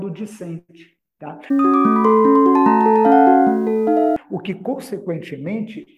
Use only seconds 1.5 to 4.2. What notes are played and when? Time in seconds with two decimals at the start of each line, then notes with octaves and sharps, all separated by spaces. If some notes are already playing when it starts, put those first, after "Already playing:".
Already playing: C#4
1.59 D#6
1.64 F#4
1.74 D6
1.85 A3
1.96 B5
2.05 A4 C6
2.25 C#4
2.35 C6
2.46 F#4
2.55 A5
2.66 A3 A#5
2.81 A5
2.86 A4
2.96 A5
3.05 C#4 F5
3.12 F#5
3.27 F#4
3.47 A3
3.67 A4
3.87 D#4 F5
3.97 E5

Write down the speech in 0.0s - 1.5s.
do discente. Tá?